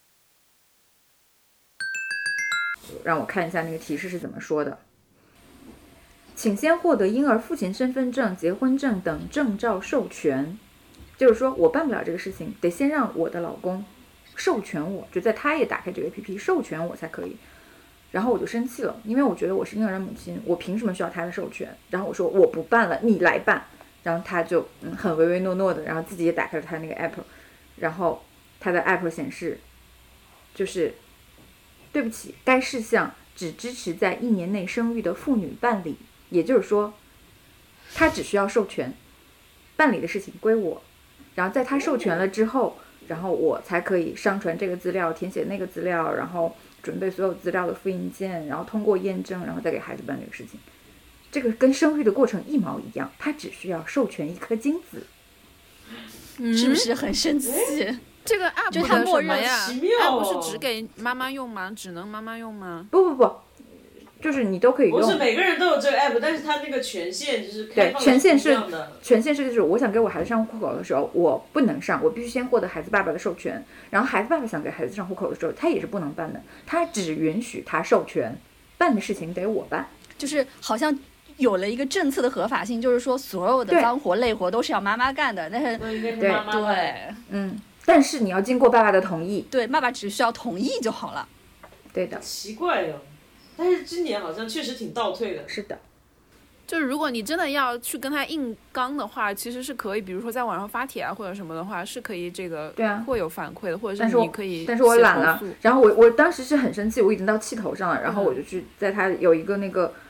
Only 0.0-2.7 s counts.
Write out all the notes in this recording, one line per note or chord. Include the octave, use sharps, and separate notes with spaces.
G6
E7
G#6
G#6
C7
F6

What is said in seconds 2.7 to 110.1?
让我看一下那个提示是怎么说的。请先获得婴儿父亲身份证、结婚证等证照授权，就是说我办不了这个事情，得先让我的老公 授权我，就在他也打开这个 APP 授权我才可以。然后我就生气了，因为我觉得我是婴儿的母亲，我凭什么需要他的授权？然后我说我不办了，你来办。然后他就嗯很唯唯诺诺的，然后自己也打开了他那个 app，然后 他的 app 显示。就是，对不起，该事项只支持在一年内生育的妇女办理。也就是说，她只需要授权，办理的事情归我。然后在她授权了之后，然后我才可以上传这个资料，填写那个资料，然后准备所有资料的复印件，然后通过验证，然后再给孩子办这个事情。这个跟生育的过程一毛一样，他只需要授权一颗精子，是不是很神奇？这个 app 就它默认呀？app 是只给妈妈用吗？只能妈妈用吗？不不不，就是你都可以用。不是每个人都有这个 app，但是它那个权限就是对权限是 权限是就是我想给我孩子上户口的时候，我不能上，我必须先获得孩子爸爸的授权。然后孩子爸爸想给孩子上户口的时候，他也是不能办的，他只允许他授权办的事情得我办。就是好像有了一个政策的合法性，就是说所有的脏活累活都是要妈妈干的。但是对对嗯。但是你要经过爸爸的同意，对，爸爸只需要同意就好了。对的，奇怪哟，但是今年好像确实挺倒退的。是的，就是如果你真的要去跟他硬刚的话，其实是可以，比如说在网上发帖啊或者什么的话，是可以这个对啊会有反馈的，或者是你可以。但是我懒了，然后我我当时是很生气，我已经到气头上了，然后我就去在他有一个那个。